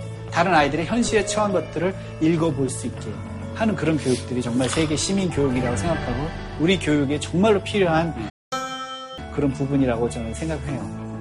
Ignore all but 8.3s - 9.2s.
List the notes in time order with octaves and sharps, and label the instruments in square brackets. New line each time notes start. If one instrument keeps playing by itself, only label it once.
[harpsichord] C4 [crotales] E6